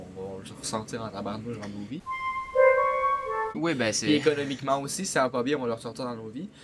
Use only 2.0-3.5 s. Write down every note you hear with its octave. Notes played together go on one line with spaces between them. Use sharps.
C6
B4 C5 D5
C#6
A4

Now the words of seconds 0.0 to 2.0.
on va le ressentir en tabarnouche dans nos vies.